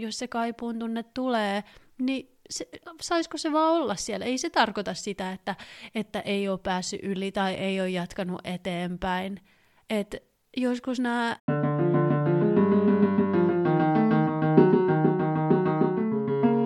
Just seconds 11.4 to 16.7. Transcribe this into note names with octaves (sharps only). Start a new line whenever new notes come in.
D3
D3
F3
D3
D3
F3
G#3
G2
G#3
G2
G2
G2
F3
F3
D#3
D#3
A3
D#3
D#3
D#3
F#3
F#3
D#3
F#3
D#3
D#3
F#3
D#3
F#3
A3
C#3
C#3
A#3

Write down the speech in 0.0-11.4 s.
jos se kaipuun tunne tulee, niin se, saisiko se vaan olla siellä? Ei se tarkoita sitä, että, että ei ole päässyt yli tai ei ole jatkanut eteenpäin. Et joskus nämä,